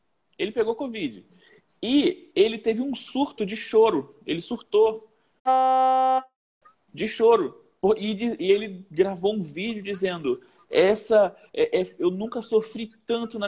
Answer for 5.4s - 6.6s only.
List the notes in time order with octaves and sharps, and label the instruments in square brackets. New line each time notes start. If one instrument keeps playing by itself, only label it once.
[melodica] C4